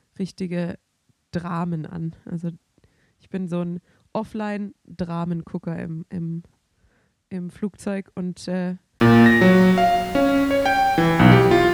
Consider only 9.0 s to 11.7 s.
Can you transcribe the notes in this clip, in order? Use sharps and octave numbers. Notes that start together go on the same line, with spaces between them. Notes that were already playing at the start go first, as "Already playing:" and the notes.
A#2
A#6
F#3
F5
C#4
C#5
G5
E3
B1
G4
F4